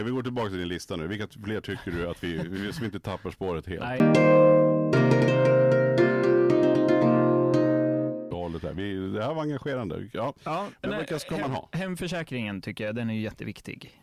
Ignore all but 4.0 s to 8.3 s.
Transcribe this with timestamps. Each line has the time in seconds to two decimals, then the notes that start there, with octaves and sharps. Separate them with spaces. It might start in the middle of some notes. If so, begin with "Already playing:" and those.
Already playing: D#3 G3 A#3 G4
4.15 C5
4.93 C3 G3 A#3 A#4
5.11 A#4
5.22 A#4
5.28 C5
5.45 A#4
5.72 A#4
5.98 C3 G3 A#3 F4
6.23 G4
6.50 D#4
6.63 C4
6.75 D#4
6.88 F4
7.01 C3 F3 A#3
7.54 D#4